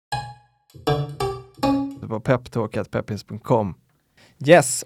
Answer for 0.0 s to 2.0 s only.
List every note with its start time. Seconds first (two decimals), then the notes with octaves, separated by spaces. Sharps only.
0.12 G#5
0.87 D3
1.21 G4
1.63 C#4